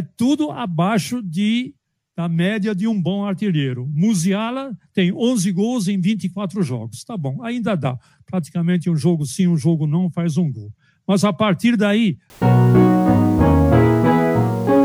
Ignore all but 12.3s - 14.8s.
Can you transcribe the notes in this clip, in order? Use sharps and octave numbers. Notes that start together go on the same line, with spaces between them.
B2 F#3 B3 F#4 A#4
F#3 A#3 D#4 F#4
G#2 F#3 B3 D#4
E2 D#3 A#3 C#4
A#2 A#3 E4 G#4 B4
E3 B3 E4 G#4 B4
A#2 F#3 A#3
C#4 G#4